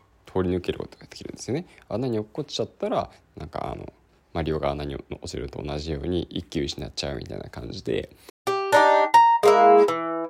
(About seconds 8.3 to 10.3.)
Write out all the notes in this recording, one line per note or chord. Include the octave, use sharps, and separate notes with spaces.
G4
D4 D#4 G4
A#5
G#3 A#3 E4
E3